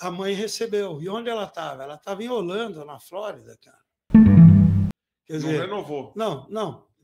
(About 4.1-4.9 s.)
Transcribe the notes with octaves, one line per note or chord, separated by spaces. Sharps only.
A3
G2
E3
G2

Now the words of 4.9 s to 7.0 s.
Quer dizer, não renovou. Não, não.